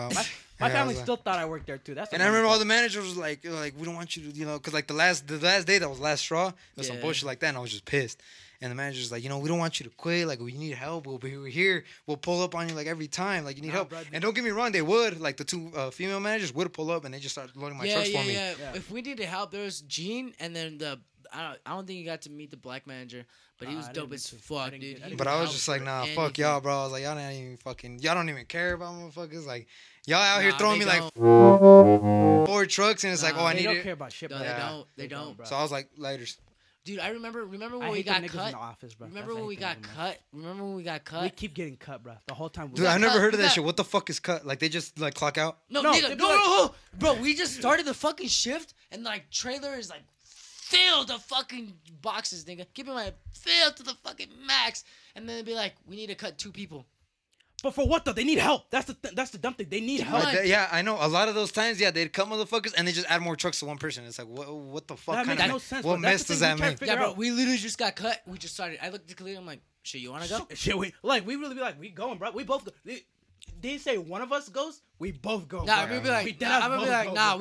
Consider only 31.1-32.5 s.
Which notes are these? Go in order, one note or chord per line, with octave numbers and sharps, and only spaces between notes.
A#2
G3
G3
G#2
G#2
D#3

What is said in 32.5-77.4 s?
four trucks, and it's like, Nah, oh, I They need don't it. care about shit, No, bro. they Yeah. don't. They, don't. bro. So I was like, laters. Dude, I remember. Remember when I we hate got the niggas in cut? the office, bro. Remember That's when we anything got over, man. cut? Remember when we got cut? We keep getting cut, bro. The whole time. we Dude, got I never cut- heard of we that got- shit. What the fuck is cut? Like they just like clock out? No, No, nigga, they'd no, be no, like- no, bro. We just started the fucking shift, and like trailer is like filled the fucking boxes, nigga. Keep in mind, fill to the fucking max, and then it'd be like, we need to cut two people. But for what though? They need help. That's the th- that's the dumb thing. They need help. Like- Like, yeah, I know. A lot of those times, yeah, they'd cut motherfuckers and they just add more trucks to one person. It's like, what, what the fuck That kind makes of no sense. what mess does that we make? Yeah, bro. out. We literally just got cut. We just started. I looked at Khalid. I'm like, shit, you wanna go? Shit, we like we really be like we going, bro. We both go. They, they say one of us goes, we both go. Nah, bro. I'm be like, We nah, I'm gonna be like, go, nah, bro.